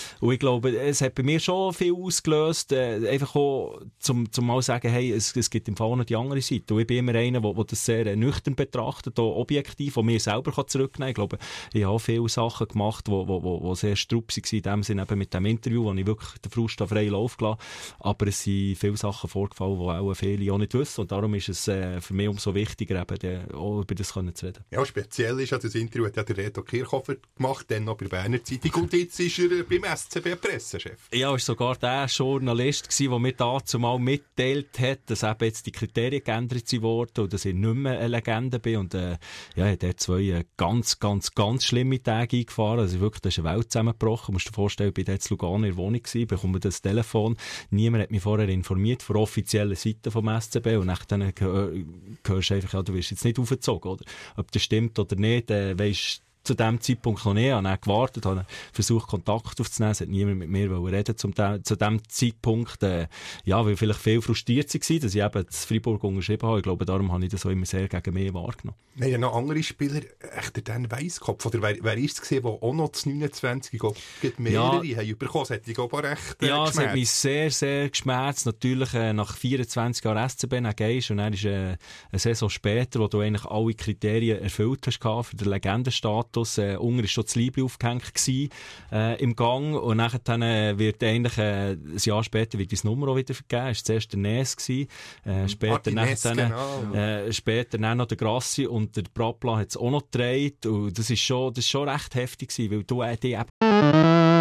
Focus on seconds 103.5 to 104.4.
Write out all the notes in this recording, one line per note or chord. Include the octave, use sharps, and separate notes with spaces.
A3
G#3
D3
D#3
E3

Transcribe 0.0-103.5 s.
Und ich glaube, es hat bei mir schon viel ausgelöst, äh, einfach auch, zum, zum mal sagen, hey, es, es gibt im Fall noch die andere Seite. Und ich bin immer einer, der, das sehr äh, nüchtern betrachtet, auch objektiv, und mir selber kann zurücknehmen. Ich glaube, ich habe viele Sachen gemacht, die wo, wo, wo sehr strupp waren, in dem Sinne eben mit dem Interview, wo ich wirklich den Frust auf freien Lauf gelassen Aber es sind viele Sachen Sachen vorgefallen, die auch viele auch nicht wissen. Und darum ist es äh, für mich umso wichtiger, eben, die, auch über das können zu reden. Ja, speziell ist ja das Interview hat ja der Reto Kirchhofer gemacht, dann noch bei der Berner Zeitung und jetzt ist er beim SCB Pressechef. Ja, ist sogar der Journalist gewesen, der mir dazu mal mitteilt hat, dass eben jetzt die Kriterien geändert wurden und dass ich nicht mehr eine Legende bin. Und äh, ja, hat dort zwei äh, ganz, ganz, ganz schlimme Tage eingefahren. Also wirklich, da ist eine Welt zusammengebrochen. Du musst dir vorstellen, ich bin dort in Lugano in der Wohnung gewesen, bekomme das Telefon. Niemand hat mich vorher informiert, vor offiziellen Seite vom SCB und dann hörst du einfach, ja, du wirst jetzt nicht aufgezogen, oder? Ob das stimmt oder nicht, äh, weisst zu dem Zeitpunkt noch nicht. Ich habe gewartet, habe versucht, Kontakt aufzunehmen. Es hat niemand mit mir reden zum zu dem Zeitpunkt. Äh, ja, weil vielleicht viel frustriert war, dass ich eben das Freiburg unterschrieben habe. Ich glaube, darum habe ich das auch immer sehr gegen mich wahrgenommen. Nein, ja noch andere Spieler, echt der Weisskopf, oder wer, wer ist es gesehen, der auch noch zu 29 gibt mehrere ja, haben bekommen. Das hat dich auch recht äh, Ja, es hat mich sehr, sehr geschmerzt. Natürlich, äh, nach 24 Jahren SCB dann gehst und dann ist äh, eine Saison später, wo du eigentlich alle Kriterien erfüllt hast für den Legendenstatus Status. Äh, Unger ist schon das Liebling aufgehängt gewesen, äh, im Gang. Und nachher dann, äh, wird eigentlich, äh, ein Jahr später wird das Nummer auch wieder vergeben. Es war zuerst der Nes gewesen, äh, später nachher dann, genau. äh, später dann noch der Grassi und der Brapla hat es auch noch gedreht. Und das ist schon, das ist schon recht heftig gewesen, weil du, äh, die eben